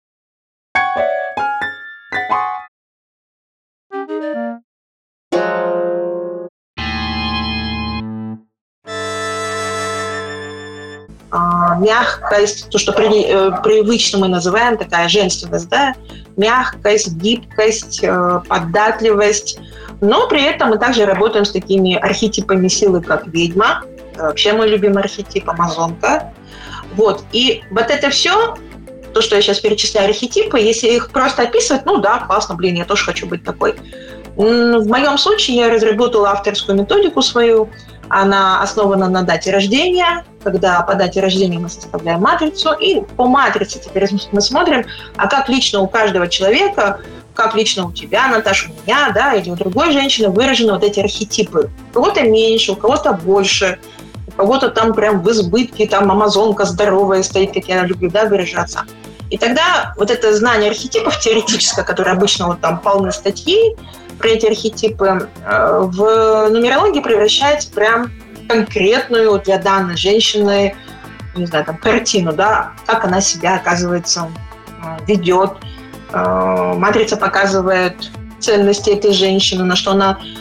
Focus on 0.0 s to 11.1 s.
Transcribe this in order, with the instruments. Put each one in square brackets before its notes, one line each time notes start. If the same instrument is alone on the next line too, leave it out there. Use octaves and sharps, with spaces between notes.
[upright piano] F#5 G5 C#6 G#6 C#7
C#5 D5 E5 F#5
G#5 F6
A6
F#5 A6 B6
F#5 G#5 C6 C#6 D#6
[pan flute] C#4 [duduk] G4
[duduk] D#4 [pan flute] G#4
[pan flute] D5
[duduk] A#3
[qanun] F3 F#3 G#3 F#4
[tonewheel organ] D#2 G#5 C6 [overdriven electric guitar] A2
[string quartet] G2 D3 A6 [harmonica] E5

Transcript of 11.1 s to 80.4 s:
а, мягкость, то, что при, э, привычно мы называем такая женственность, да, мягкость, гибкость, э, податливость. Но при этом мы также работаем с такими архетипами силы, как ведьма, вообще мой любимый архетип, амазонка. Вот. И вот это все, то, что я сейчас перечисляю архетипы, если их просто описывать, ну да, классно, блин, я тоже хочу быть такой. В моем случае я разработала авторскую методику свою. Она основана на дате рождения, когда по дате рождения мы составляем матрицу, и по матрице теперь мы смотрим, а как лично у каждого человека, как лично у тебя, Наташа, у меня, да, или у другой женщины выражены вот эти архетипы. У кого-то меньше, у кого-то больше, у кого-то там прям в избытке, там амазонка здоровая стоит, как я люблю, да, выражаться. И тогда вот это знание архетипов теоретическое, которое обычно вот там полны статьи, про эти архетипы э, в нумерологии превращать прям конкретную для данной женщины, не знаю, там, картину, да, как она себя, оказывается, э, ведет. Э, матрица показывает ценности этой женщины, на что она